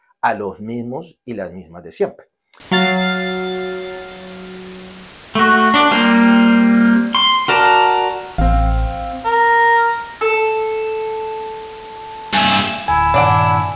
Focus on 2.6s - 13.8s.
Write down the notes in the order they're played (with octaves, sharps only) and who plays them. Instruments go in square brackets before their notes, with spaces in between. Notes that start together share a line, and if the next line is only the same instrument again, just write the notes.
[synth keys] F#3 F5 A6
[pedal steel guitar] A3 F#4
D4 D5
G3 A#3 C4 F4
C6
F#4 A#4 D5 A5
[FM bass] A1 [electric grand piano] C4 F5
[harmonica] A#4
[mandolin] A4
[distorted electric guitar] G2 E4 [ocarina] G#5
[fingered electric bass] D1 [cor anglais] E4 [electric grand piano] G#5
[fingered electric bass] G2 A#2 D#3 [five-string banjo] D4 D5 F#5